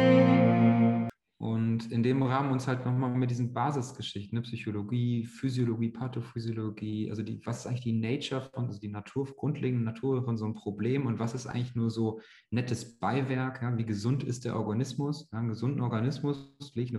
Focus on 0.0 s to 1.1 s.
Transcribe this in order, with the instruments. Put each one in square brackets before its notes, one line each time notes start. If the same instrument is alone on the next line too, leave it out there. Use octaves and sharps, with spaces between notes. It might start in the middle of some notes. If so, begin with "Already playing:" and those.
Already playing: [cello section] A#2 F3 C4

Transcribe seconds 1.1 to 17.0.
Und in dem Rahmen uns halt nochmal mit diesen Basisgeschichten, ne, Psychologie, Physiologie, Pathophysiologie, also die, was ist eigentlich die Nature von, also die Natur, grundlegende Natur von so einem Problem und was ist eigentlich nur so nettes Beiwerk, ja, wie gesund ist der Organismus, ja, einen gesunden Organismus, lege ich eine